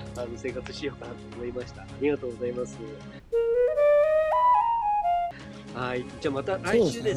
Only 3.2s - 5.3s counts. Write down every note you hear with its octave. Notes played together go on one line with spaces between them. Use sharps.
A#4
B4
D#5
D5
D#5
B5
G#5
A#5
G#5
F5